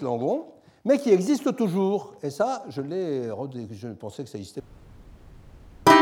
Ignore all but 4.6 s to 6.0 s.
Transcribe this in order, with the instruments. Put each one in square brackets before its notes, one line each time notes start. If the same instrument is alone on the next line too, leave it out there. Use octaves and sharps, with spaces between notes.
[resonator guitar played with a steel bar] D#4 G4 [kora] E4